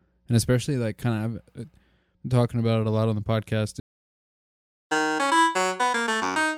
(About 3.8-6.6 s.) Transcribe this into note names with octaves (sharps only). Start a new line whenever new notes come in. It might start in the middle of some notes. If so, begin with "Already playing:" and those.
D#3
C#4
E4
F#3
B3
A#3
A3
F#2
D#4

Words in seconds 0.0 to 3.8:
And especially like kind of uh, been talking about it a lot on the podcast.